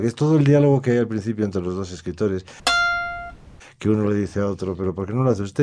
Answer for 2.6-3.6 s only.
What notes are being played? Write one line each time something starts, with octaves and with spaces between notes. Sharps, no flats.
F5